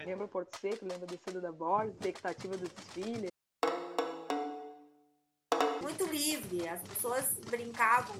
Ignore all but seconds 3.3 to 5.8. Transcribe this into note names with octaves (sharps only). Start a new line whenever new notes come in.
E3
F3
E3
D3
E3
D3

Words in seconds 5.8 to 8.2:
Muito livre, as pessoas brincavam.